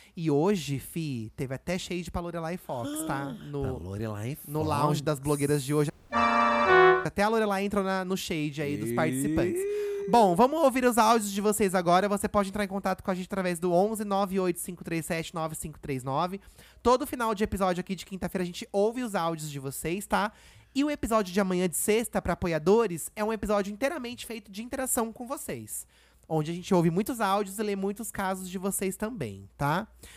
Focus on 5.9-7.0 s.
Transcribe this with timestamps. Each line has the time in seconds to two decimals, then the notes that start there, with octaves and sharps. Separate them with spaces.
6.12 F2 A#3 D5 D6 E6
6.67 E3 F4 F#4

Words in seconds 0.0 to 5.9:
E hoje, fi, teve até shade pra Lorelai Fox, tá? Pra No, Lorelai no Fox. lounge das blogueiras de hoje.